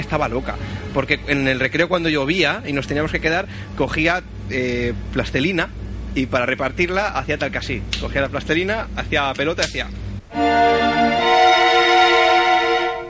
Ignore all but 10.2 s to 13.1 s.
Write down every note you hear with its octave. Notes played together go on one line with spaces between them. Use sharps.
D#2 A#3 D4 F5
F4 A#4 E5 F#5